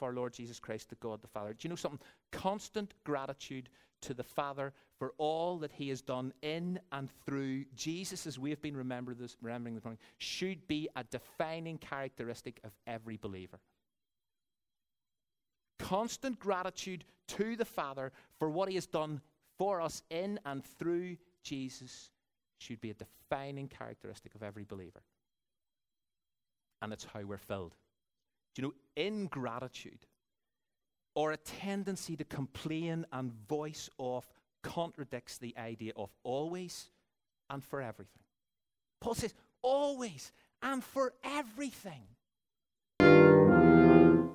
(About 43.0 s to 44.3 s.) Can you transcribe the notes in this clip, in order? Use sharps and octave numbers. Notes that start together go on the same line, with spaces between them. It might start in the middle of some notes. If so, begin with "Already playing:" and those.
Already playing: G2 D#3 F4
E2 C3 F3 F4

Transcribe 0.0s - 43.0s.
our Lord Jesus Christ, the God the Father. Do you know something? Constant gratitude to the Father for all that He has done in and through Jesus, as we have been remembering this, remembering this morning, should be a defining characteristic of every believer constant gratitude to the Father for what He has done for us in and through Jesus should be a defining characteristic of every believer. And it's how we're filled. Do you know, ingratitude or a tendency to complain and voice off contradicts the idea of always and for everything. Paul says, always and for everything